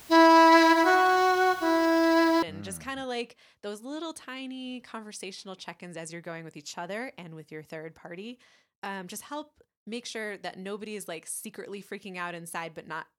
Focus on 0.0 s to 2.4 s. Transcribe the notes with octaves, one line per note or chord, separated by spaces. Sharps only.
E4
E4
F#4
E4